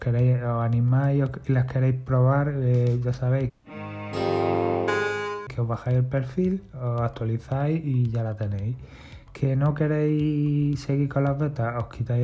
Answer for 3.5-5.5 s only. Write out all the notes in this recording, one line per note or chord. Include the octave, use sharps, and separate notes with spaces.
G#2 D#3
F2 G3 G#4
G#3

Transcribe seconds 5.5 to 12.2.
que os bajáis el perfil, os actualizáis y ya la tenéis. Que no queréis seguir con las betas, os quitáis